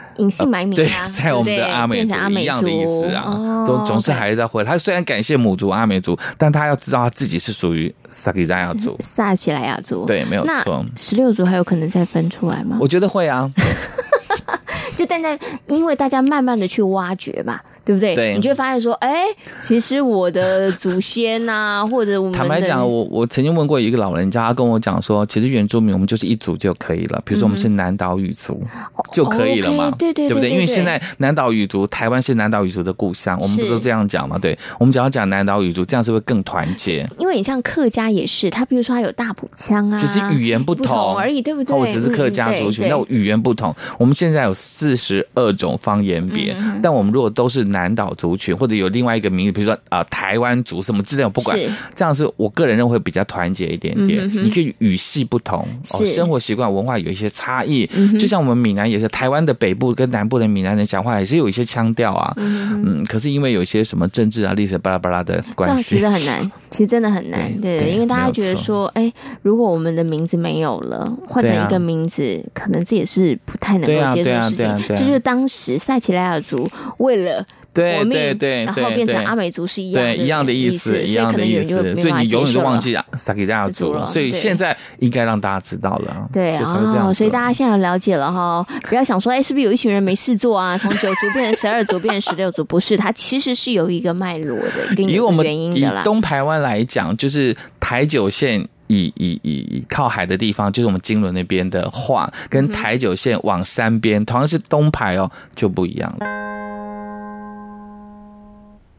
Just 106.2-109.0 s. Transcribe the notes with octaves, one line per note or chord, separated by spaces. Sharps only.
G#3 C5